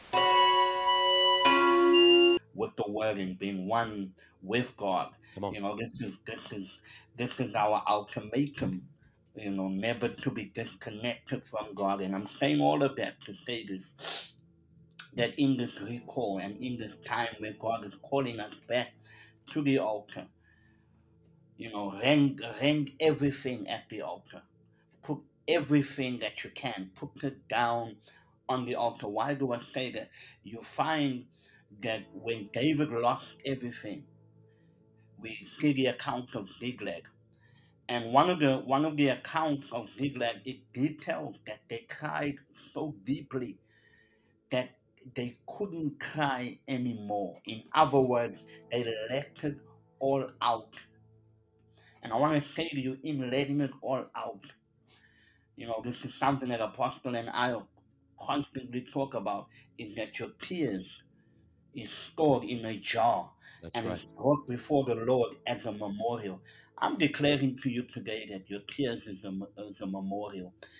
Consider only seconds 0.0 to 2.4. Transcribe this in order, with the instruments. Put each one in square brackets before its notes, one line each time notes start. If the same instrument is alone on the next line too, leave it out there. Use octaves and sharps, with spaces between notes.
[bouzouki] F#4 C#5 [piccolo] B5
[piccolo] B5
[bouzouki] C#4 F4 F5
[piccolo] F7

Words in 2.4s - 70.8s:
with the word, and being one with God. Come on. You know, this is this is this is our ultimatum. You know, never to be disconnected from God. And I'm saying all of that to say this that in this recall and in this time where God is calling us back to the altar, you know, rend, rend everything at the altar. Put everything that you can, put it down on the altar. Why do I say that? You find that when David lost everything, we see the account of Ziklag. And one of the one of the accounts of Ziklag, it details that they cried so deeply that they couldn't cry anymore. In other words, they let it all out. And I want to say to you, in letting it all out, you know, this is something that Apostle and I constantly talk about, is that your tears is stored in a jar That's and right. is brought before the Lord as a memorial. I'm declaring to you today that your tears is a, is a memorial